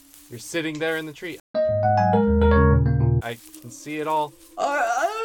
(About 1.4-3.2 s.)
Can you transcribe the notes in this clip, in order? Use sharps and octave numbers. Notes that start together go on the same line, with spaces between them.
A#3 D#5
G#2
G#2 F#5
F#3 G#5
G#3 A#4
D#2
D#2 A#4
C#5
C#3
A#2
A#3
A#2